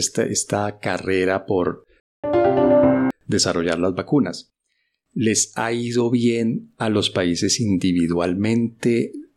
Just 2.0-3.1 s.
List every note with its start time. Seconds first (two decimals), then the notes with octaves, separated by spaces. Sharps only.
2.24 D4
2.33 F4
2.44 C3 G4
2.57 D4
2.64 C2
2.70 D4
2.83 C2 C4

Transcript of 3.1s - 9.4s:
desarrollar las vacunas. ¿Les ha ido bien a los países individualmente